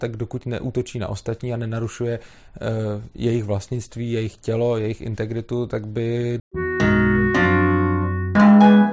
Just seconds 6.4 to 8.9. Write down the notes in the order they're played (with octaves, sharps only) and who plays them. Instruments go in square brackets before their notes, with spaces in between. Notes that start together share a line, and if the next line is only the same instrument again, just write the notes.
[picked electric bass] E2 [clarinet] F#4
[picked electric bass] B1 G2 G#3 [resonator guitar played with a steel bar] D#3
[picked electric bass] F#2 F#3 C4 [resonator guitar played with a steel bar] F3 D4
[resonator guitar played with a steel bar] G2 E3 [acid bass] G#3
[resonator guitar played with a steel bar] E2 G#5 [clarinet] B4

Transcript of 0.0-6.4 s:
tak dokud neútočí na ostatní a nenarušuje uh, jejich vlastnictví, jejich tělo, jejich integritu, tak by